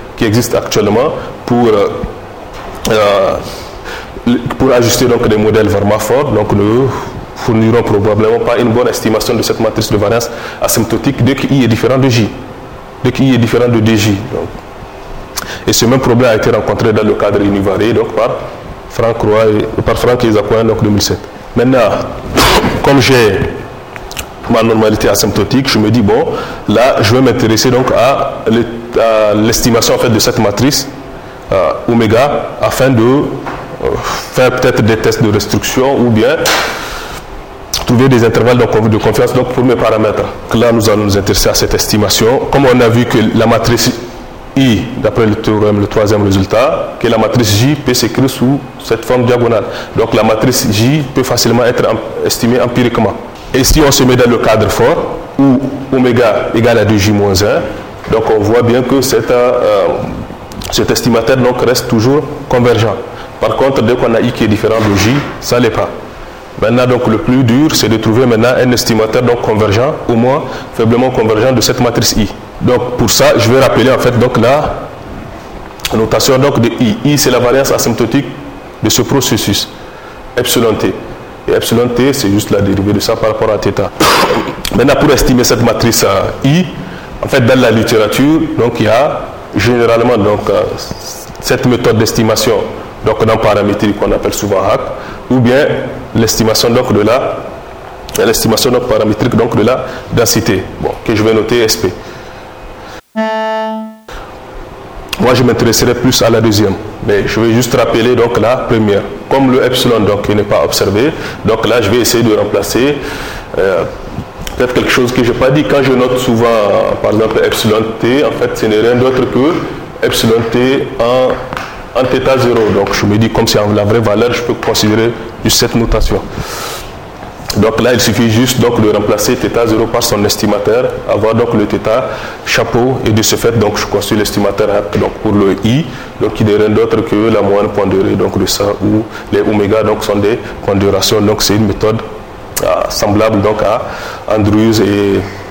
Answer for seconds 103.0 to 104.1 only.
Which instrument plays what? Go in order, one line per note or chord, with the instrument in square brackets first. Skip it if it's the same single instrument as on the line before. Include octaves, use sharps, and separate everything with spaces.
[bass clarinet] A3